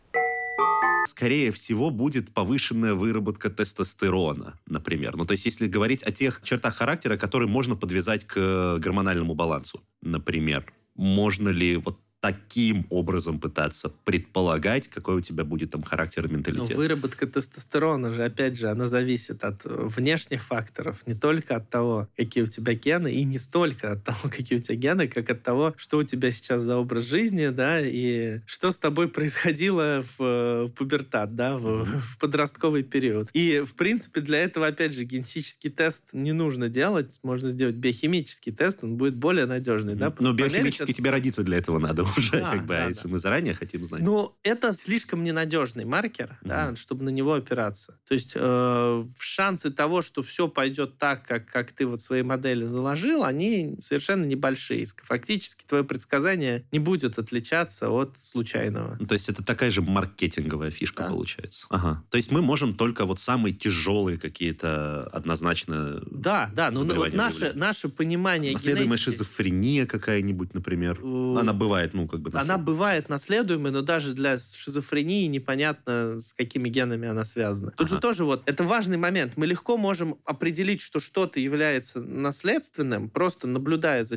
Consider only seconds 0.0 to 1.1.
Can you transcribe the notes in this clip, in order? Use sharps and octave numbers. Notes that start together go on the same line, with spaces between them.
A#4 F#5 B6
G#4 A5 C#6 D#6
F4 G5 C6 A6